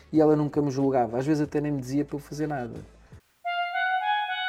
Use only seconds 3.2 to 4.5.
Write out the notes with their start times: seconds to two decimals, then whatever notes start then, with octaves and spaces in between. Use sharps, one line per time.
3.45 F5
3.73 F#5
4.00 G#5
4.27 F#5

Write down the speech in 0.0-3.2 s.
E ela nunca me julgava, às vezes até nem me dizia para eu fazer nada.